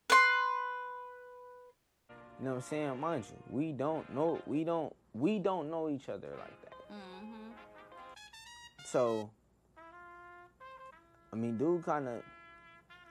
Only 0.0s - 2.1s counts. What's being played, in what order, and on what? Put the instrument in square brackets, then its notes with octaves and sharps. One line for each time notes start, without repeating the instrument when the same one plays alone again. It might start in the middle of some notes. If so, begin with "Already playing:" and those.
[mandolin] B4 C6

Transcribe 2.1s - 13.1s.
You know what I'm saying? Mind you, we don't know we don't we don't know each other like that. Mm-hmm. So I mean, dude, kind of.